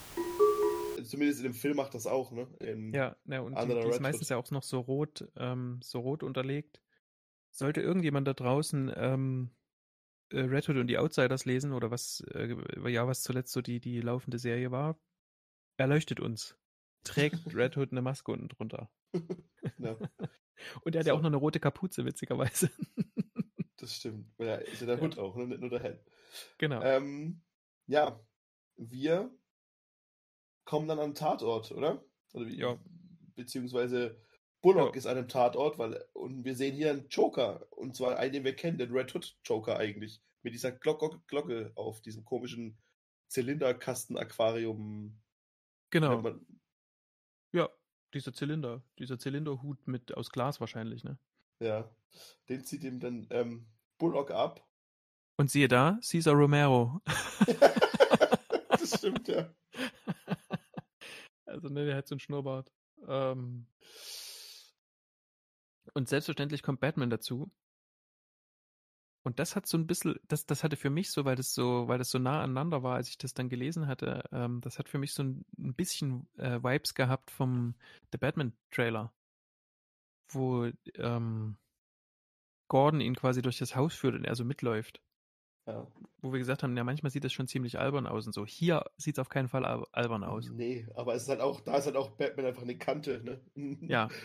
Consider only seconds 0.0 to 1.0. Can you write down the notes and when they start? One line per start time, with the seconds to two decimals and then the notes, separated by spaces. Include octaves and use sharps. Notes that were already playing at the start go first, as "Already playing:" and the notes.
0.17 F4
0.39 G#4
0.62 F4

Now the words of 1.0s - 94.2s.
zumindest in dem Film macht das auch, ne? In, Ja, ja und die, die ist meistens ja auch noch so rot, ähm, so rot unterlegt. Sollte irgendjemand da draußen ähm, äh, Red Hood und die Outsiders lesen oder was, äh, ja, was zuletzt so die, die laufende Serie war, erleuchtet uns. Trägt Red Hood eine Maske unten drunter. Ja, Und er hat ja So. auch noch eine rote Kapuze, witzigerweise. das stimmt. Ja, ist ja der Hut auch, ne? nicht nur der Helm. genau. Ähm, ja, wir kommen dann an den Tatort, oder? oder wie, Ja. Beziehungsweise Bullock Ja. ist an einem Tatort, weil und wir sehen hier einen Joker und zwar einen, den wir kennen, den Red Hood Joker eigentlich, mit dieser Glocke, Glocke auf diesem komischen Zylinderkasten-Aquarium. genau. man- Ja, dieser Zylinder, dieser Zylinderhut mit aus Glas wahrscheinlich, ne? Ja, den zieht ihm dann ähm, Bullock ab. Und siehe da, Cesar Romero. das stimmt ja. Also, ne, der hat so einen Schnurrbart. Ähm, und selbstverständlich kommt Batman dazu. Und das hat so ein bisschen, das, das hatte für mich so, weil das so, weil das so nah aneinander war, als ich das dann gelesen hatte, ähm, das hat für mich so ein, ein bisschen äh, Vibes gehabt vom The Batman Trailer, wo ähm, Gordon ihn quasi durch das Haus führt und er so mitläuft. Ja. Wo wir gesagt haben, ja, manchmal sieht das schon ziemlich albern aus und so. Hier sieht es auf keinen Fall al- albern aus. Nee, aber es ist halt auch, da ist halt auch Batman einfach eine Kante, ne? Ja,